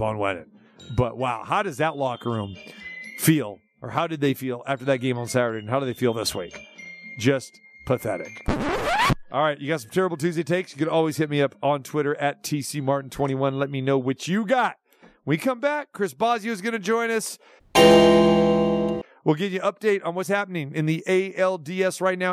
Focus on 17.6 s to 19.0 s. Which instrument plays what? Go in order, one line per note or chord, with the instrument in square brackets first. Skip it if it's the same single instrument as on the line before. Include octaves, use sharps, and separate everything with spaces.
[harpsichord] C#2 E3 G#3 D#4 G5 A#5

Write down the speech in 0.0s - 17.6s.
on winning. But wow, how does that locker room feel? Or how did they feel after that game on Saturday? And how do they feel this week? Just pathetic. All right, you got some terrible Tuesday takes? You can always hit me up on Twitter at TCMartin21. Let me know what you got. When we come back, Chris Bosio is going to join us.